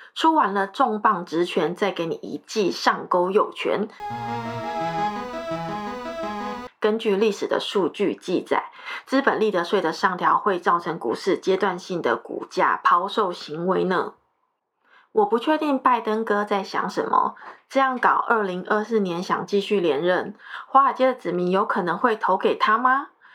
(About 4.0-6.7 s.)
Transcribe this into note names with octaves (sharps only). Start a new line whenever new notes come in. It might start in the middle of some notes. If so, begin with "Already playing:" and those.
Already playing: G#4
A#2
A#3
E4
G#4
E3
G#3
B3
E4
E3
G#3
B3
E4
G#3
B3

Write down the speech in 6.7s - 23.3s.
根据历史的数据记载，资本利得税的上调会造成股市阶段性的股价抛售行为呢。我不确定拜登哥在想什么，这样搞，二零二四年想继续连任，华尔街的子民有可能会投给他吗？